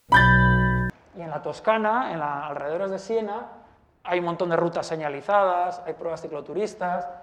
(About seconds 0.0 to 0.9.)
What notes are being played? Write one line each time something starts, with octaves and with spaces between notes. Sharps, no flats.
B1 B5 G6 A6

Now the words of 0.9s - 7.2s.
Y en la Toscana, en los alrededores de Siena, hay un montón de rutas señalizadas, hay pruebas cicloturistas,